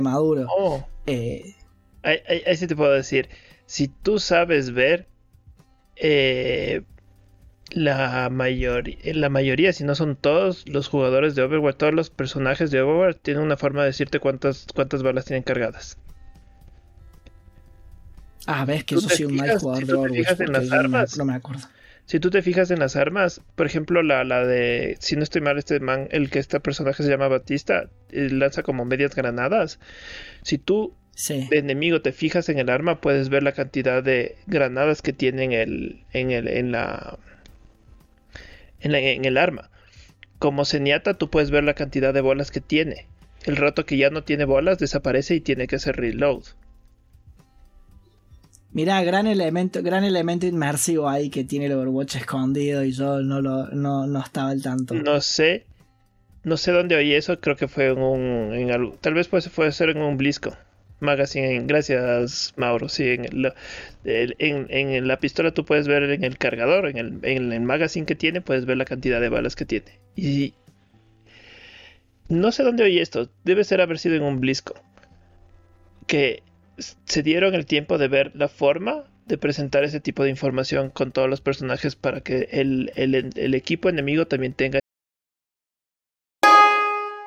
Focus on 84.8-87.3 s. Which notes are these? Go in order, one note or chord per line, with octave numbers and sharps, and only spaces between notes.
G#4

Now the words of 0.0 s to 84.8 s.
maduro. Oh. ahí, sí te puedo decir, si tú sabes ver la, mayor, la mayoría, si no son todos los jugadores de Overwatch, todos los personajes de Overwatch tienen una forma de decirte cuántas, cuántas balas tienen cargadas. Ah, ves que eso sí un mal jugador de Overwatch. en las armas, no me acuerdo. Si tú te fijas en las armas, por ejemplo, la, la de, si no estoy mal, este man, el que este personaje se llama Batista, eh, lanza como medias granadas. Si tú de enemigo te fijas en el arma, puedes ver la cantidad de granadas que tiene en, el, en, el, en la en, el arma. Como Zenyatta tú puedes ver la cantidad de bolas que tiene. El rato que ya no tiene bolas desaparece y tiene que hacer reload. Mira, gran elemento, gran elemento inmersivo ahí que tiene el Overwatch escondido y yo no lo no, estaba al tanto. No sé. No sé dónde oí eso, creo que fue en un. En tal vez puede, puede ser en un blisco. Magazine. Gracias, Mauro. Sí, en, en, la pistola tú puedes ver en el cargador, en el, en el magazine que tiene, puedes ver la cantidad de balas que tiene. Y no sé dónde oí esto. Debe ser haber sido en un blisco. Que se dieron el tiempo de ver la forma de presentar ese tipo de información con todos los personajes para que el, el, equipo enemigo también tenga